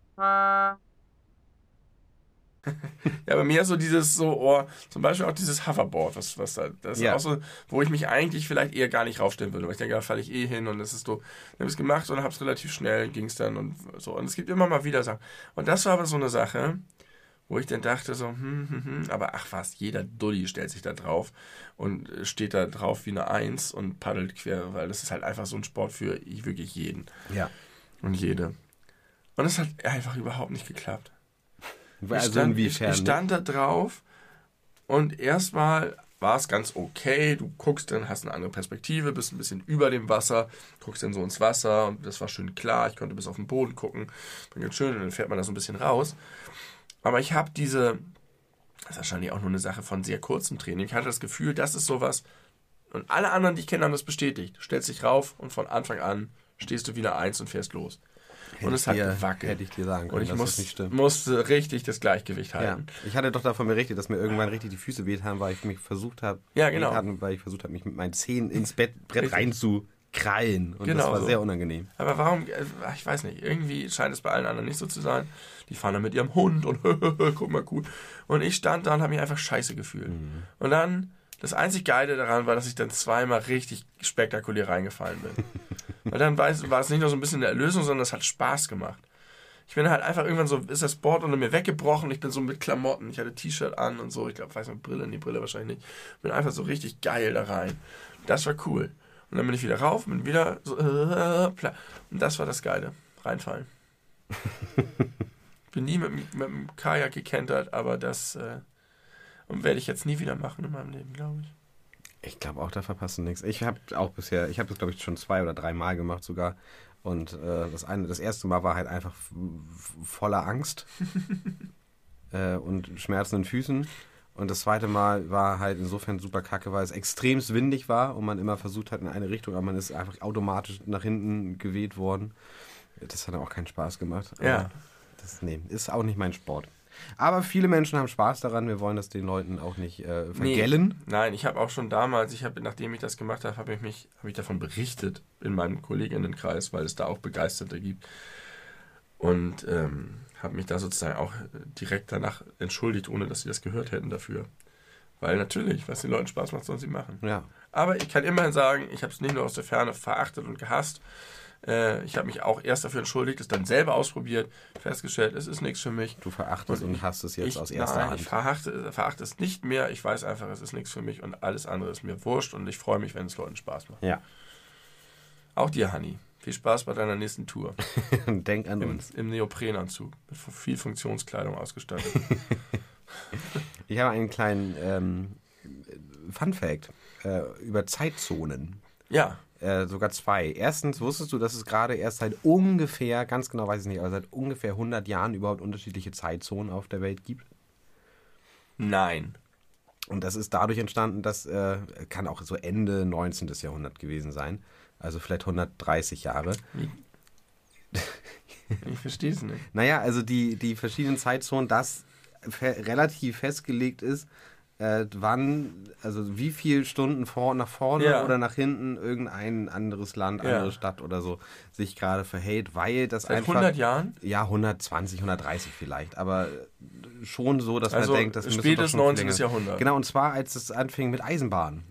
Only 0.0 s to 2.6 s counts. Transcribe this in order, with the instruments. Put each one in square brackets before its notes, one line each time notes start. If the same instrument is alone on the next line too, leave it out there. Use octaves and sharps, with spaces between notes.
[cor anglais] G3